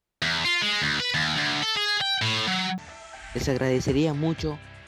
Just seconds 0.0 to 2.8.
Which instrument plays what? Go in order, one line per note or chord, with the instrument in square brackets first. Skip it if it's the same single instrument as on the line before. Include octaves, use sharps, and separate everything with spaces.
[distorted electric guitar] E2
F4
G#3
D2
B4
D#2
D2
A4
G#4
G5
A2
F#3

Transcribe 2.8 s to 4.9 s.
Les agradecería mucho